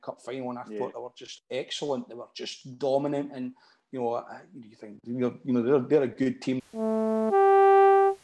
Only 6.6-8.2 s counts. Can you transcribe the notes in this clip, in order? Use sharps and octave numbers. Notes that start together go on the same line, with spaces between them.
A3
G4